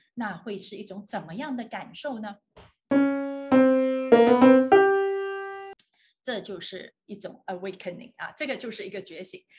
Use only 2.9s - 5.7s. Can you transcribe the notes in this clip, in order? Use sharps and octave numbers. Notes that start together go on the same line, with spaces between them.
C#4
C4
A#3
B3
C4
G4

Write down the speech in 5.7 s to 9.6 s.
这就是一种 awakening 啊，这个就是一个觉醒，